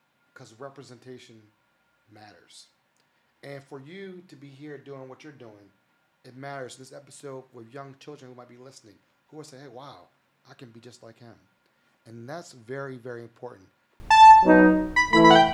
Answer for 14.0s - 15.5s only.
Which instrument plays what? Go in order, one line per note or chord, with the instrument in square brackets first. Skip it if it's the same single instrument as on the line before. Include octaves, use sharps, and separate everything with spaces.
[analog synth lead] A5
[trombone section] F#3 B3 D#4
[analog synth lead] B5
[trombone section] E3 A3 E4 [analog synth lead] B5
[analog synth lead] B5
F#5
G5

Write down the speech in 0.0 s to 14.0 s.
because representation matters. And for you to be here doing what you're doing, it matters. This episode with young children who might be listening, who will say, hey, wow, I can be just like him. And that's very, very important.